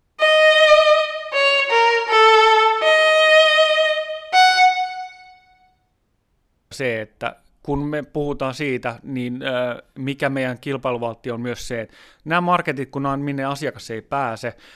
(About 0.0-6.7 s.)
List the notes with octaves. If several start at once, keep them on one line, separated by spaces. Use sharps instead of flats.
D#5
C#5
A#4
A4
D#5
F#5